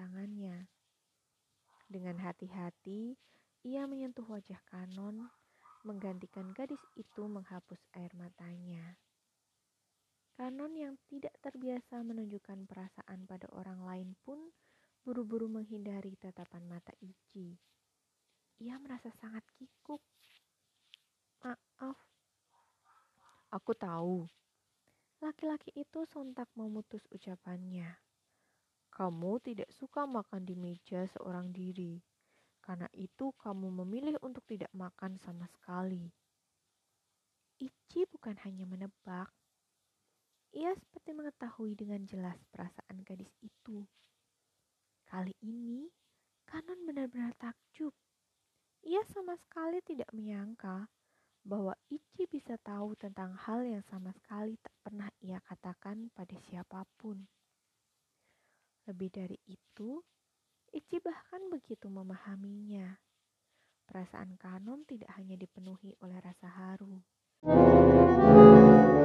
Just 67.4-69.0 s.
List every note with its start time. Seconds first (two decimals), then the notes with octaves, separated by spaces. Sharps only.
67.45 E2 C3 E3 D#4
67.54 F4
67.64 F#4
67.72 F4
67.87 F#4
67.93 F4
68.04 F#4
68.16 D2 C#3 E3 G4
68.34 G#4
68.52 F#4
68.89 D3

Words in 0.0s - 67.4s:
tangannya. Dengan hati-hati, ia menyentuh wajah Kanon, menggantikan gadis itu menghapus air matanya. Kanon yang tidak terbiasa menunjukkan perasaan pada orang lain pun buru-buru menghindari tatapan mata Ichi. Ia merasa sangat kikuk. Maaf. Aku tahu. Laki-laki itu sontak memutus ucapannya. Kamu tidak suka makan di meja seorang diri. Karena itu kamu memilih untuk tidak makan sama sekali. Ichi bukan hanya menebak. Ia seperti mengetahui dengan jelas perasaan gadis itu. Kali ini, Kanon benar-benar takjub. Ia sama sekali tidak menyangka bahwa Ichi bisa tahu tentang hal yang sama sekali tak pernah ia katakan pada siapa pun. Lebih dari itu, Ichi bahkan begitu memahaminya. Perasaan Kanon tidak hanya dipenuhi oleh rasa haru.